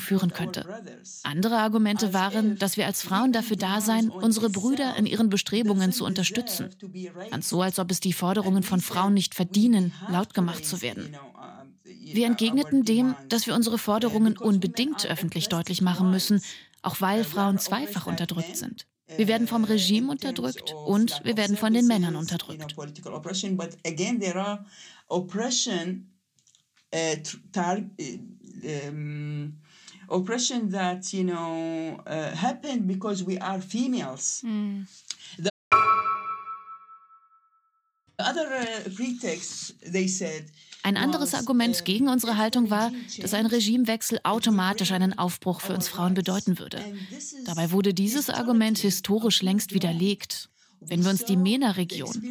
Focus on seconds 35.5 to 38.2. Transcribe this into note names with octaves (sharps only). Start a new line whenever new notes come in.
C#6 E6 D7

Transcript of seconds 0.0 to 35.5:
führen könnte. Andere Argumente waren, dass wir als Frauen dafür da seien, unsere Brüder in ihren Bestrebungen zu unterstützen. Ganz so, als ob es die Forderungen von Frauen nicht verdienen, laut gemacht zu werden. Wir entgegneten dem, dass wir unsere Forderungen unbedingt öffentlich deutlich machen müssen, auch weil Frauen zweifach unterdrückt sind. Wir werden vom Regime unterdrückt und wir werden von den Männern unterdrückt. oppression that you know uh, happened because we are females. Mm. The